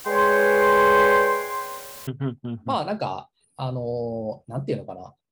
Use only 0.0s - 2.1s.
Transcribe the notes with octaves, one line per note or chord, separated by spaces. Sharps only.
G#3 B4 C#5 D5 G5 C6